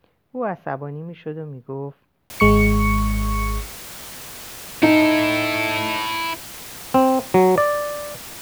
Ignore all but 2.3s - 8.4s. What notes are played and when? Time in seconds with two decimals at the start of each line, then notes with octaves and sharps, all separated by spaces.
2.40 G#1 G#3 C#6 C#7
4.83 D#4 E4 A4
6.94 C4
7.34 F#3
7.58 D5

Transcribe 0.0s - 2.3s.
او عصبانی می شد و می گفت